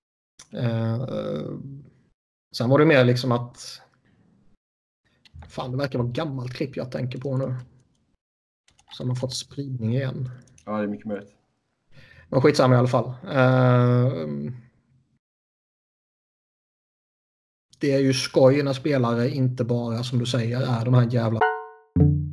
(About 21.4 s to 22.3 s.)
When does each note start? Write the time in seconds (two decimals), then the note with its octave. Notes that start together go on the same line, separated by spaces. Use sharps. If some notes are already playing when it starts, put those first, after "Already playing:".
21.41 A4 F#5 A#5 C6 F6 F#6
21.96 F2 D3